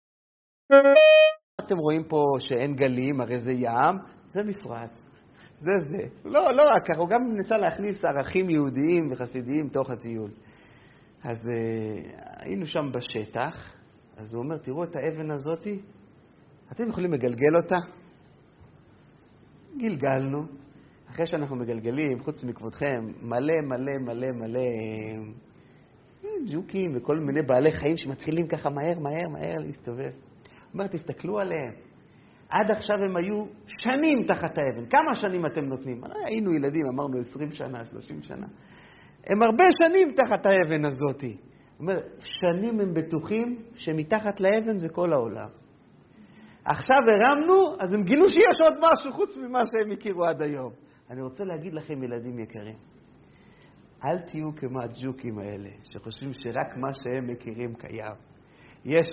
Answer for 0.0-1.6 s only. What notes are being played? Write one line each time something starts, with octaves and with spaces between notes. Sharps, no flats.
C#4
C#4
D#5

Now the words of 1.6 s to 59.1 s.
אתם רואים פה שאין גלים, הרי זה ים, זה מפרץ, זה זה. לא, לא רק ככה, הוא גם ניסה להכניס ערכים יהודיים וחסידיים תוך הטיול. אז אה, היינו שם בשטח, אז הוא אומר, תראו את האבן הזאתי, אתם יכולים לגלגל אותה? גלגלנו. אחרי שאנחנו מגלגלים, חוץ מכבודכם, מלא מלא מלא מלא אה, ג'וקים וכל מיני בעלי חיים שמתחילים ככה מהר, מהר, מהר להסתובב. הוא אומר, תסתכלו עליהם. עד עכשיו הם היו שנים תחת האבן. כמה שנים אתם נותנים? היינו ילדים, אמרנו 20 שנה, 30 שנה. הם הרבה שנים תחת האבן הזאת. אומר, שנים הם בטוחים שמתחת לאבן זה כל העולם. עכשיו הרמנו, אז הם גילו שיש עוד משהו חוץ ממה שהם הכירו עד היום. אני רוצה להגיד לכם, ילדים יקרים, אל תהיו כמו הג'וקים האלה, שחושבים שרק מה שהם מכירים קיים. יש